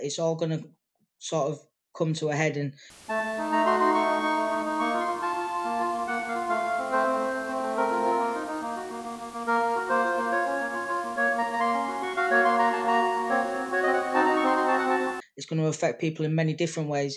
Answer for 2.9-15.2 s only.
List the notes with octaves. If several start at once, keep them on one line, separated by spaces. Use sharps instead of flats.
A3 A5
A3
D#4
A3 A#5
F#4 C6
D#4 C6
A3 C#6
D#4
D#4
A3
D#4
D#4
A#3 C#6
F4
C6
F4
F4 A5
F4
F4
A#3
F4
A#3
A#3 F#5
A#3
F5
F4
A3 F5
A3
C4
A3 C5
C4
A3
A3
C4
A3
C4 A#4
F4
F4
A#3
D#4
D#4
A#3
F#4
A#3
A#3
A#3
A#3
A#3 A#4
A#3
F#4
A#3 C5
F4
A#3
F4 C#5
C#4
A#3
F4
F4
A#3
A#3 C#5
A#3
A#5
A#3
A#5
A#3 C6
C#4
F#4
F#4 C#6
F#4 F5
A#3 C#5
A#3 C6
F#4 A#5
A#3 A5
F#4 A#5
F#4
A#3
C4 C#5
F#4
F#4
F#4 C#5
D#5
C4
F#5
F#4
D#4 A5
A#5
D#4
C#6
C4 C6
F#4 C6
A5
F#4
F#5
C4 A5
C4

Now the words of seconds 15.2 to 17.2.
it's going to affect people in many different ways.